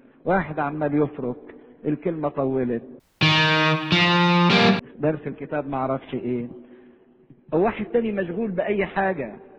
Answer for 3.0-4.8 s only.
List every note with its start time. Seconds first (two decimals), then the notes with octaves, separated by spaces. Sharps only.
3.22 D#3
3.92 F3
4.50 G3 A#3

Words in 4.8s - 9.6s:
درس الكتاب معرفش إيه. أو واحد تاني مشغول بأي حاجة